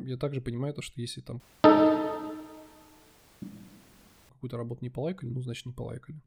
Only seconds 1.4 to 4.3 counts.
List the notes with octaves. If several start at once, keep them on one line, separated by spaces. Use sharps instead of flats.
D#4 A4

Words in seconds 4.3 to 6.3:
какую-то работу не полайкали, ну, значит, не полайкали.